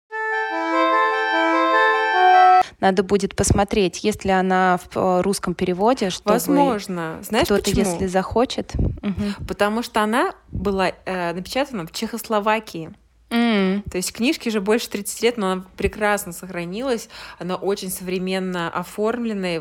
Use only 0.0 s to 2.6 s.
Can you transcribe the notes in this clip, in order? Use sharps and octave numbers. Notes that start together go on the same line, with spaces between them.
A4
G5
E4
C5
A4
G5
E4
C5
A4
G5
F#4
E5